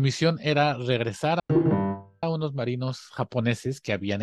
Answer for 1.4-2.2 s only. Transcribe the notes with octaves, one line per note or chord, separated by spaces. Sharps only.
D#3
F3
E3
D#3
G2